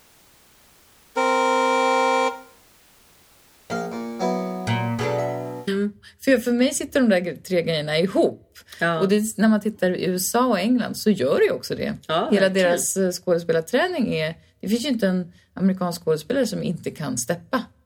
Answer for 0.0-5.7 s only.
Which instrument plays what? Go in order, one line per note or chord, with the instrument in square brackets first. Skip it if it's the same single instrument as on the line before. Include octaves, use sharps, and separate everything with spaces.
[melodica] C4 A#4
[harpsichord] A#1 F5 [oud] A#3
[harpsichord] A#2
F#3 B3 E4
[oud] A#2
[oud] B2 F#3 D4 [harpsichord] G#4 A4
[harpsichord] E5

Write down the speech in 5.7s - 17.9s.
För, för mig sitter de där tre grejerna ihop. Ja. Och det, när man tittar i USA och England så gör det ju också det. Ja, Hela verkligen. deras eh, skådespelarträning är... Det finns ju inte en amerikansk skådespelare som inte kan steppa.